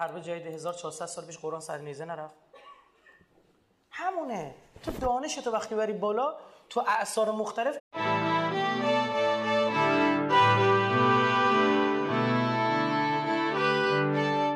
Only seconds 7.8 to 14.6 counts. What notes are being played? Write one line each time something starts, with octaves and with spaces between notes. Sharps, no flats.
A2 E3 G3 E4 A4
E4
B2 A3 G4
A4 D5
A2 A3 A4 D5
A4 D5
D3 G3 E4 A4
A2 G3 G4 B4
G4 B4
B2 A3
D3 A3
B2 A3 E4 A4
D3 A3
D3 A3 E4 A4
G4 B4
D3 G3
A4 D5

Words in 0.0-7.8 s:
حرف جدید 1400 سال پیش قرآن سر نیزه نرفت. همونه. تو دانش تو وقتی بری بالا تو اعثار مختلف